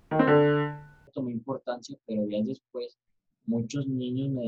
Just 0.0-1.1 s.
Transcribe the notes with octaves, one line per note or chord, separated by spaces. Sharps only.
D#3
C4
D3